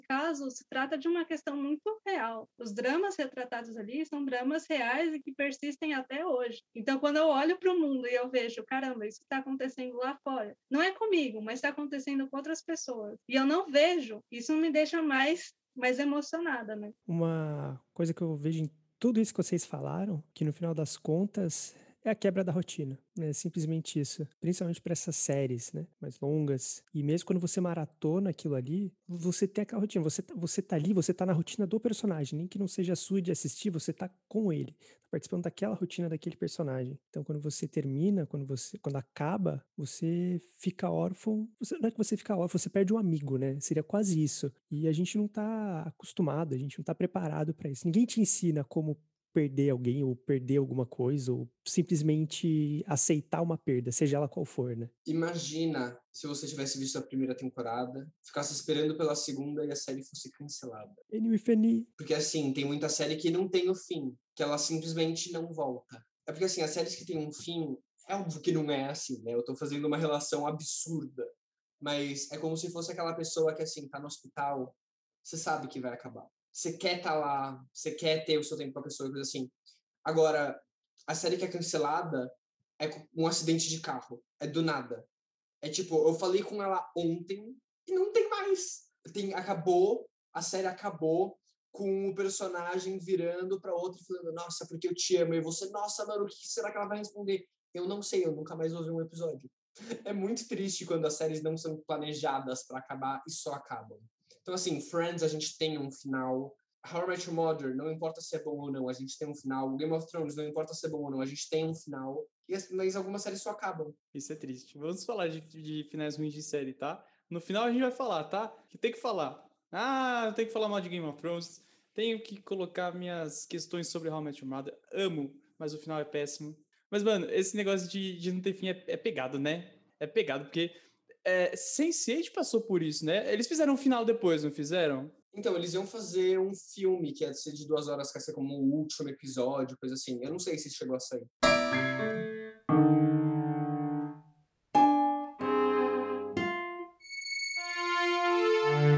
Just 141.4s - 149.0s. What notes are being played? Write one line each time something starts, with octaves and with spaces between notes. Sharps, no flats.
B3 E4 D5 A#5 D7
C3 G#6 C7
A3
D3 D#3
D4 G#5
G2 C4 G#4
F4
C#7
F4
A4
D3